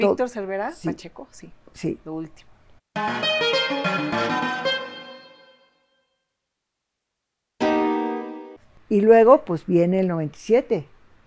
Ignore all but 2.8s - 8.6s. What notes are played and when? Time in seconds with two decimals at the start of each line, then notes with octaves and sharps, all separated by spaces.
2.96 G#3
3.08 A#2
3.23 D#5
3.41 A#4
3.53 C5
3.70 C#4
3.84 F#3
3.98 D3
4.12 A2
4.29 B3
4.42 B3
4.65 C5
7.60 A#3 B3 D#4 G4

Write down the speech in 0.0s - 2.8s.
to- Víctor Cervera? Pacheco, sí, Sí. lo último.